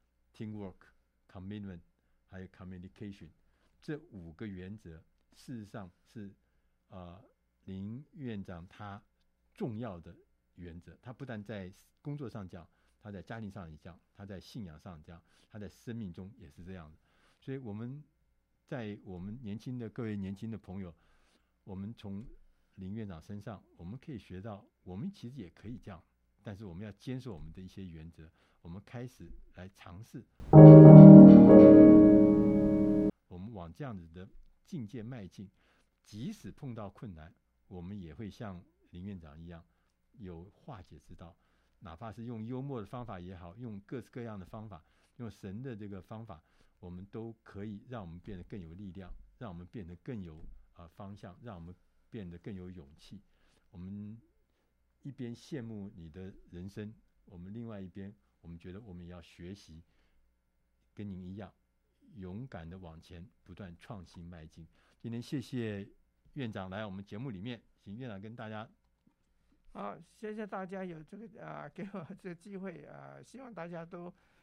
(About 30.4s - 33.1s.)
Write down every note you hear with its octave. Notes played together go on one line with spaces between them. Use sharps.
D#3 G#3 D#4 G4 C#5
D#3 G3 C#4
A#2 A#3 C#4
G#3 D#4 G#4 C#5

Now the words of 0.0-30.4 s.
teamwork、commitment，还有 communication 这五个原则，事实上是呃林院长他重要的原则。他不但在工作上讲。他在家庭上也这样，他在信仰上这样，他在生命中也是这样的。所以我们在我们年轻的各位年轻的朋友，我们从林院长身上，我们可以学到，我们其实也可以这样，但是我们要坚守我们的一些原则，我们开始来尝试，